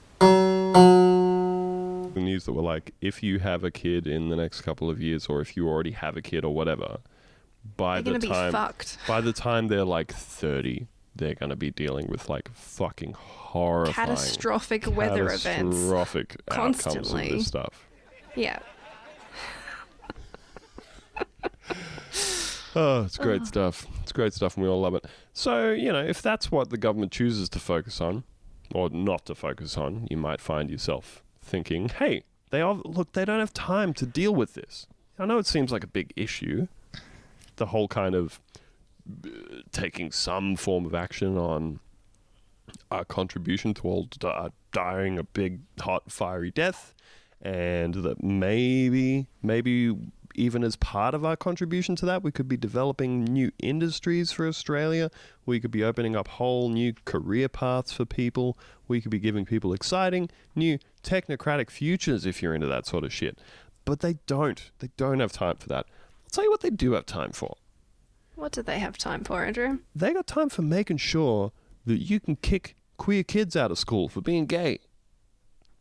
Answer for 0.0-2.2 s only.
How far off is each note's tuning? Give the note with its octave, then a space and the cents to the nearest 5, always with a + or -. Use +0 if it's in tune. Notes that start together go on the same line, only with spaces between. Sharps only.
F#3 +35
F#3 -30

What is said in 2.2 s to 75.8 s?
the news that were like if you have a kid in the next couple of years or if you already have a kid or whatever by They're the time by the time they're like 30 they're going to be dealing with like fucking horrifying Catastrophic weather events. catastrophic outcomes of Constantly. this stuff. Yeah. Oh, it's great stuff. It's great stuff, and we all love it. So, you know, if that's what the government chooses to focus on, or not to focus on, you might find yourself thinking, "Hey, they are look. They don't have time to deal with this." I know it seems like a big issue, the whole kind of uh, taking some form of action on our contribution to all di- dying a big, hot, fiery death, and that maybe, maybe even as part of our contribution to that, we could be developing new industries for Australia. We could be opening up whole new career paths for people. We could be giving people exciting new technocratic futures if you're into that sort of shit. But they don't. They don't have time for that. I'll tell you what they do have time for. What do they have time for, Andrew? They got time for making sure that you can kick queer kids out of school for being gay.